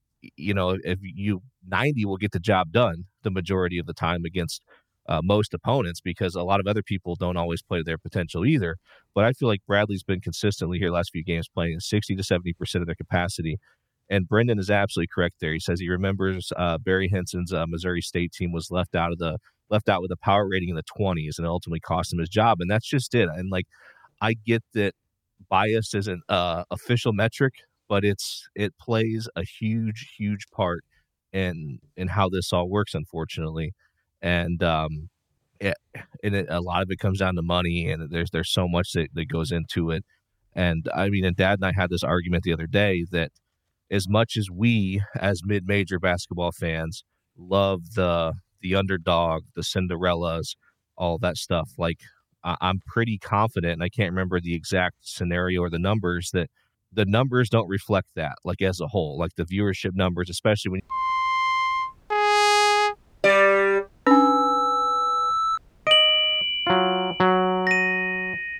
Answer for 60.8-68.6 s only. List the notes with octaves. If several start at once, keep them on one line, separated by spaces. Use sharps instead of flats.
C6
G#4
G3 D5
C#4 D4 B4 G#5 E6
D#5 D7 F#7
F#3 F4
F#3
A#6 D#7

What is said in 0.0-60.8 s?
you know, if you 90 will get the job done the majority of the time against uh, most opponents because a lot of other people don't always play their potential either. But I feel like Bradley's been consistently here last few games playing 60 to 70% of their capacity. And Brendan is absolutely correct there. He says he remembers uh, Barry Hinson's uh, Missouri State team was left out of the left out with a power rating in the 20s and ultimately cost him his job. And that's just it. And like, I get that bias isn't uh, official metric, but it's it plays a huge huge part in in how this all works unfortunately and um it, and it, a lot of it comes down to money and there's there's so much that, that goes into it and i mean and dad and i had this argument the other day that as much as we as mid-major basketball fans love the the underdog the cinderellas all that stuff like I, i'm pretty confident and i can't remember the exact scenario or the numbers that the numbers don't reflect that like as a whole like the viewership numbers especially when